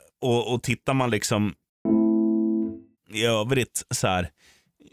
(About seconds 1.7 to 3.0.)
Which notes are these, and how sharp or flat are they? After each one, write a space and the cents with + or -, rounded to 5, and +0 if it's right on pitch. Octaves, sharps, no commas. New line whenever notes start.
A3 +5 C4 +0 E4 +0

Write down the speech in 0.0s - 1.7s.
och, och tittar man liksom